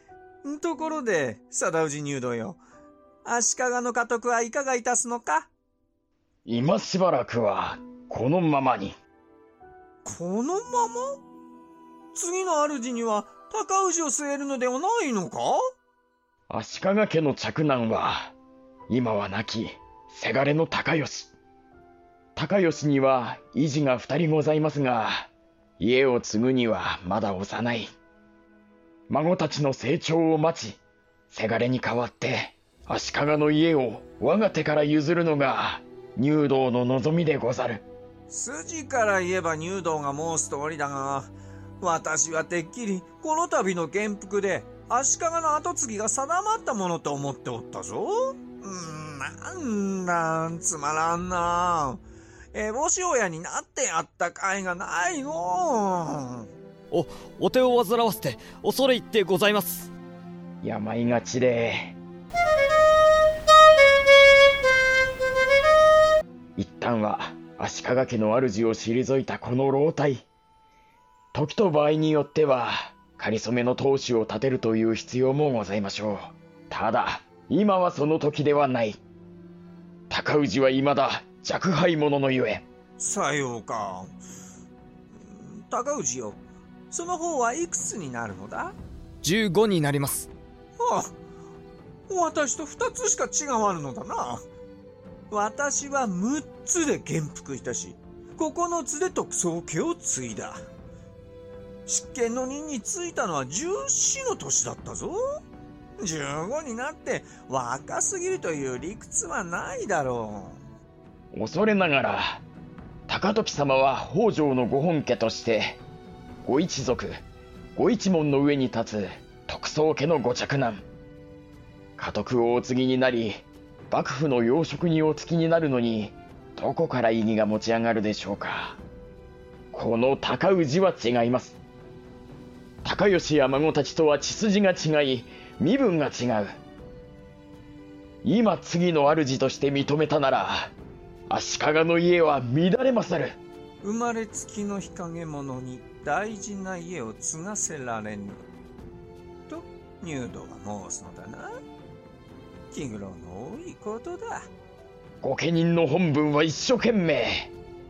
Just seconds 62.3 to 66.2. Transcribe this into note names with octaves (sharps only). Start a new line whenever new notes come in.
F5
D#5
C#5
D#5
D#5
C#5
C#5
C5
C5
C5
C#5
D#5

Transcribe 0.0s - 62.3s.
ところで、貞氏入道よ。足利の家督はいかがいたすのか？今しばらくは、このままに。このまま？次の主には、高氏を据えるのではないのか？足利家の嫡男は、今は亡き、せがれの高吉。高吉には、維持が二人ございますが、家を継ぐにはまだ幼い。孫たちの成長を待ち、せがれに代わって足利の家を我が手から譲るのが入道の望みでござる。筋から言えば入道が申す通りだが、私はてっきりこの度の元服で足利の跡継ぎが定まったものと思っておったぞ。うん、なんだ、つまらんな。え帽子親になってやった甲斐がないの？お、お手を煩わせて、恐れ入ってございます。病がちで、